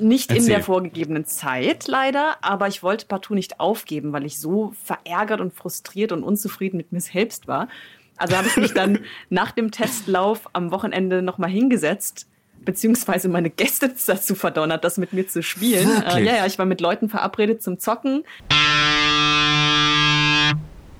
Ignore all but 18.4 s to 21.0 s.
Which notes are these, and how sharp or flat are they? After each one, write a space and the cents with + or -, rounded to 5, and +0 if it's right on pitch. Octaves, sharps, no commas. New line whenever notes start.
D3 +25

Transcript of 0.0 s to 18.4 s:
Nicht Erzähl. in der vorgegebenen Zeit leider, aber ich wollte partout nicht aufgeben, weil ich so verärgert und frustriert und unzufrieden mit mir selbst war. Also habe ich mich dann nach dem Testlauf am Wochenende nochmal hingesetzt, beziehungsweise meine Gäste dazu verdonnert, das mit mir zu spielen. Äh, ja, ja, ich war mit Leuten verabredet zum Zocken,